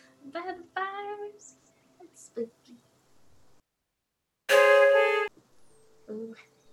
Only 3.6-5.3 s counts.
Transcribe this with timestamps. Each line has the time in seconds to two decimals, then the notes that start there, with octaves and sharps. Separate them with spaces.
4.50 G#4 C5 C#5
4.91 G#4 A4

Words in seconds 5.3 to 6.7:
Ooh.